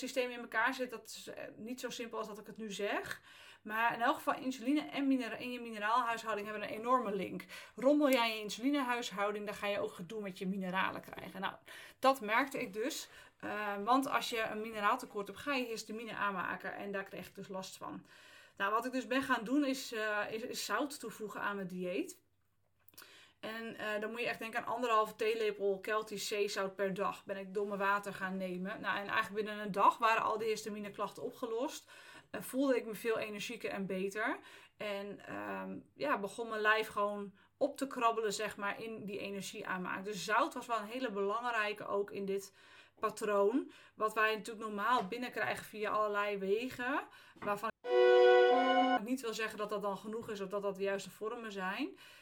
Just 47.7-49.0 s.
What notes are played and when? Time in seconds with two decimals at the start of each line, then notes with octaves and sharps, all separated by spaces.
47.87 F#4 B4
48.54 C4 F#5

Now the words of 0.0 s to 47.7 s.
systeem in elkaar zit, dat is eh, niet zo simpel als dat ik het nu zeg. Maar in elk geval, insuline en je mineraalhuishouding hebben een enorme link. Rommel jij je insulinehuishouding, dan ga je ook gedoe met je mineralen krijgen. Nou, dat merkte ik dus. Uh, want als je een mineraaltekort hebt, ga je histamine aanmaken. En daar kreeg ik dus last van. Nou, wat ik dus ben gaan doen, is, is, is zout toevoegen aan mijn dieet. En uh, dan moet je echt denken aan anderhalve theelepel Keltisch zeezout per dag. Ben ik domme water gaan nemen. Nou, en eigenlijk binnen een dag waren al die histamine klachten opgelost. Uh, voelde ik me veel energieker en beter. En um, ja, begon mijn lijf gewoon op te krabbelen, zeg maar, in die energie aanmaak. Dus zout was wel een hele belangrijke ook in dit patroon. Wat wij natuurlijk normaal binnenkrijgen via allerlei wegen. Waarvan